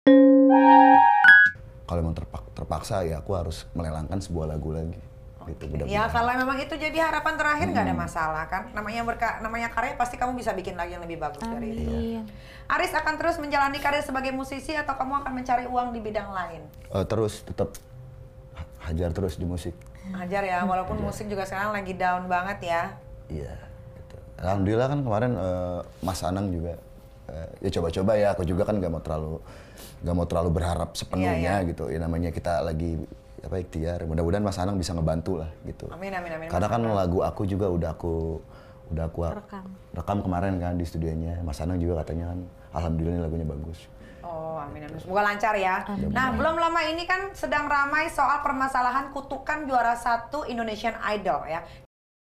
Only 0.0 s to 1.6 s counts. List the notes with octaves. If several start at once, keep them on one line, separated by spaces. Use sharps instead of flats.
C#4 C5
G5 G#5 A#5
F#6 G#6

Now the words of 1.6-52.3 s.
Kalau emang terpak- terpaksa ya aku harus melelangkan sebuah lagu lagi. Gitu, Ya mudah-mudahan. kalau memang itu jadi harapan terakhir nggak ada Hmm. masalah kan. Namanya berka, namanya karya pasti kamu bisa bikin lagi yang lebih bagus dari itu. Amin. Aris akan terus menjalani karir sebagai musisi atau kamu akan mencari uang di bidang lain? Eh, terus tetap ha- hajar terus di musik. Hajar ya, walaupun musik juga sekarang lagi down banget ya. Iya. Gitu. Alhamdulillah kan kemarin eh, Mas Anang juga eh, ya coba-coba ya. Aku juga kan nggak mau terlalu nggak mau terlalu berharap sepenuhnya Iya, iya. gitu. Ya namanya kita lagi apa ikhtiar. Mudah-mudahan Mas Anang bisa ngebantu lah gitu. Amin amin amin. Karena kan lagu aku juga udah aku udah aku Rekam. rekam kemarin kan di studionya. Mas Anang juga katanya kan alhamdulillah ini lagunya bagus. Oh, amin amin. Semoga lancar ya. Nah, belum lama ini kan sedang ramai soal permasalahan kutukan juara satu Indonesian Idol ya.